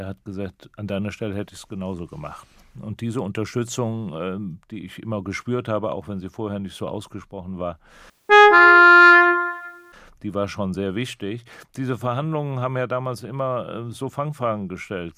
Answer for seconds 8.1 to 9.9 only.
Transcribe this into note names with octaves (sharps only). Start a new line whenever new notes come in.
G#4
F4